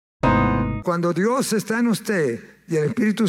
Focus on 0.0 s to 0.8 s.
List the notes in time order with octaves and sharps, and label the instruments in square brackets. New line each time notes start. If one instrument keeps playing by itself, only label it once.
[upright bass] G#1 E4 [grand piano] E2 B3 C5 [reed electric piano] C3 A3 [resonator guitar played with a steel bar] D#4